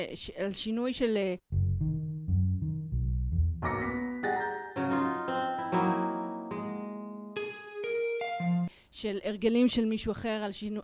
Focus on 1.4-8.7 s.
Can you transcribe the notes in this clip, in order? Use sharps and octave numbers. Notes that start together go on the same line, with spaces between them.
F#1
D#3
F#2
D#3
B1
E2
B1 A#3 D6 A#6 C#7
B3 B6
G3 G#4 F#5 A6 A#6
A#5 G6
C#3 F#3
D#4 F4
C4
E4
F#3 A#3 D#4 E4
G#3
G#4
A#4
F5
F3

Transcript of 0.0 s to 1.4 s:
ש... על שינוי של,